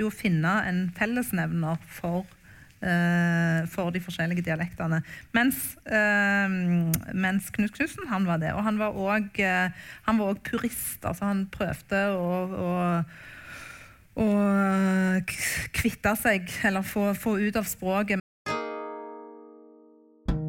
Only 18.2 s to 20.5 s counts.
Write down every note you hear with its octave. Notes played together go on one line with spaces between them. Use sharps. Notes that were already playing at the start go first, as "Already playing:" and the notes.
A#3 D#4 G#4
D#3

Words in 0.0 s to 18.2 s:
jo å finne en fellesnevner for for de forskjellige dialektene. Mens, eh, mens Knut Knutsen han var det. Og han var òg uh, purist. altså Han prøvde å, å å kvitte seg, eller få, få ut av språket